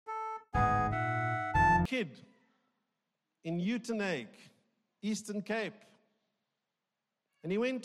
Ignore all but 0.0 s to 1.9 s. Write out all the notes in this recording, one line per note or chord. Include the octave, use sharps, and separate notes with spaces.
A4
D1 G#1 G#2 G#3 B3 G#4 G#5
A#2 E5 F#5
E1 F2 D#3 A5